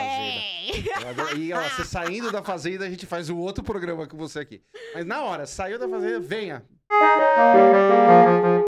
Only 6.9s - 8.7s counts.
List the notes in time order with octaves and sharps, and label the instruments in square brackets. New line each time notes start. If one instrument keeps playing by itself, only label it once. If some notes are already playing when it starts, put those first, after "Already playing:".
Already playing: [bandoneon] G#4
[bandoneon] D#4 [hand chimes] D#5
[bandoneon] D#4 [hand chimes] C#5
[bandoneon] A#3 [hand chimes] C#5
[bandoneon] G3 [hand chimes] G4
[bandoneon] G3
[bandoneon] A#3 [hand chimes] G#4
[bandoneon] F3 [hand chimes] G#4
[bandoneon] F3
[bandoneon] F3 [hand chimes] G#4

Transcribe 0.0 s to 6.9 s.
também. Eu adoro- E ó, você saindo da fazenda, a gente faz o outro programa com você aqui. Mas na hora, saiu da fazenda, venha.